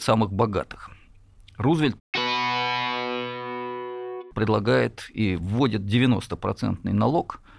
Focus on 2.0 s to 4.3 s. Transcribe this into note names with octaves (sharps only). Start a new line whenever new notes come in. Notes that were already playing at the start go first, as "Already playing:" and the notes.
F#4 B4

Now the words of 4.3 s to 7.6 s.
предлагает и вводит 90% налог.